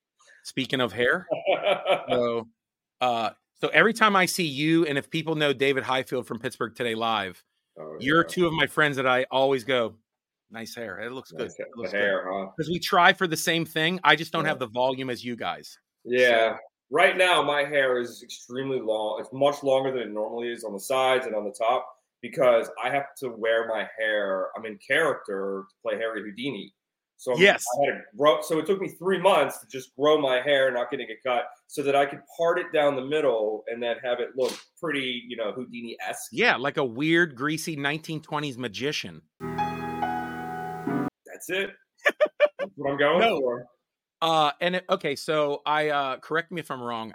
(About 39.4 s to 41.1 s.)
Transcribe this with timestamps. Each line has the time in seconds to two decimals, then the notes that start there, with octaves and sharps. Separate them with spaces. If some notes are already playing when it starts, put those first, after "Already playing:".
Already playing: E2 B2 G3
39.58 G#5
40.02 F#5
40.87 C#3 F#3 B3 D4